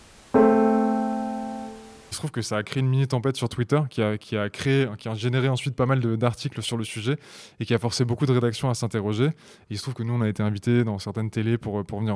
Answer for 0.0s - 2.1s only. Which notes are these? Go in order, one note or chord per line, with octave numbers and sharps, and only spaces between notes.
A3 C4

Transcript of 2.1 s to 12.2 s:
se trouve que ça a créé une mini tempête sur Twitter qui a, qui a créé, qui a généré ensuite pas mal d'articles sur le sujet et qui a forcé beaucoup de rédactions à s'interroger. Il se trouve que nous, on a été invités dans certaines télés pour, pour venir